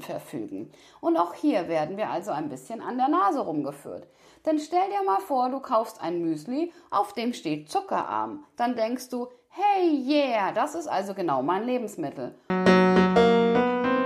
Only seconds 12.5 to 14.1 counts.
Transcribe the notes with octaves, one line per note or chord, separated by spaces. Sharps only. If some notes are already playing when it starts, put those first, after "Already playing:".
Already playing: F#3
F#3
F#3
A#3
B3
C4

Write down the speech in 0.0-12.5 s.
verfügen. Und auch hier werden wir also ein bisschen an der Nase rumgeführt. Denn stell dir mal vor, du kaufst ein Müsli, auf dem steht zuckerarm. Dann denkst du, hey yeah, das ist also genau mein Lebensmittel.